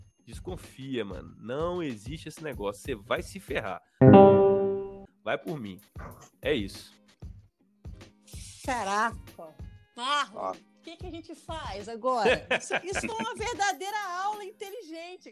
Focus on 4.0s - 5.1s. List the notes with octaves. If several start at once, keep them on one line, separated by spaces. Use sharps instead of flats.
C3
G#2
G3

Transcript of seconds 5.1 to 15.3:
Vai por mim. É isso. Caraca. O que, que a gente faz agora? Isso, isso é uma verdadeira aula inteligente.